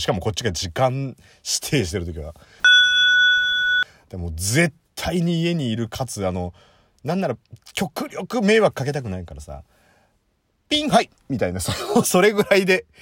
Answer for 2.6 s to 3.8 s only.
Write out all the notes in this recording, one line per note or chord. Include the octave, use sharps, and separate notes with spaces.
F#6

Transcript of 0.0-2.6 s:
しかもこっちが時間指定してる時は。